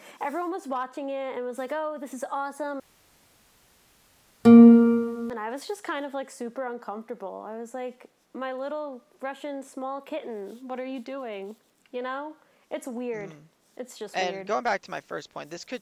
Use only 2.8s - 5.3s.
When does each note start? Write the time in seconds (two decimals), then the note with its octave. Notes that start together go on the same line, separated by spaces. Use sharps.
4.45 A#3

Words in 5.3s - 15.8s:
And i was just kind of like super uncomfortable. I was like my little russian small kitten what are you doing you know it's weird mm. it's just and weird going back to my first point, this could